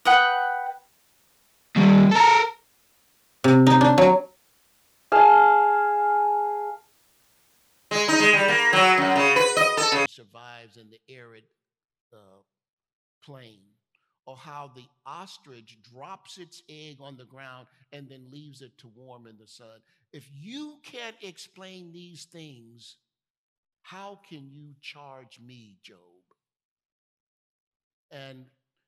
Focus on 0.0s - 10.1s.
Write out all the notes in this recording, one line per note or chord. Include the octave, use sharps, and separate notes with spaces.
B4 F#5 G5 D#6
D#2 G3
A4 A#4
C3
D#4
D4
F#3
G#4 F5 A5
G#3
D#4
G#3
G3
A#3
F#3
F#2
C#3
B4
D#5
A4
C#3